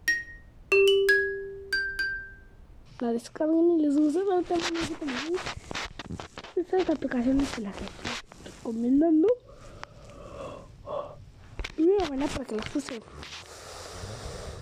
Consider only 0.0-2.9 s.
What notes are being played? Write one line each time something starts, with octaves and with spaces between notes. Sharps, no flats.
A#6
G4
F#7
G#6
G6
G6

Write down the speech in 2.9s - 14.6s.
la descarguen y les guste también. Estas aplicaciones se las recomendando. Y buena para que las use.